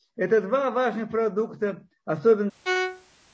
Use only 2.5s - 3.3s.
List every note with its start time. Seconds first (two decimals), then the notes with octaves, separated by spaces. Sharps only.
2.66 F#4